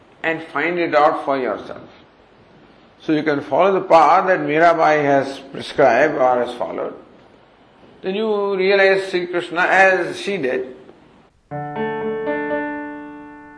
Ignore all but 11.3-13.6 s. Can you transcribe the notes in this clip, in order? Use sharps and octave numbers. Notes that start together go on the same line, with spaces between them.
D3
A3
A3
D4
D4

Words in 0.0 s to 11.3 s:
and find it out for yourself. So you can follow the path that Mirabai has prescribed or has followed. Then you realize Sri Krishna as she did